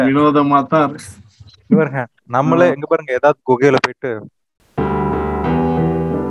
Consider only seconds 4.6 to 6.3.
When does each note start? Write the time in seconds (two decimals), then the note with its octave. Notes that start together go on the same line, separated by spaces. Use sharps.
4.78 D2 D3 G3
5.11 D2 D3 G3
5.44 E2 E3 B3 G4
5.77 E2 E3 B3 G4
6.11 D3 G3 B3 D4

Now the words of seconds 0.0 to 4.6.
வினோதமா தான் பாருங்க நம்மளே எங்க பாருங்க ஏதாவது குகையில போயிட்டு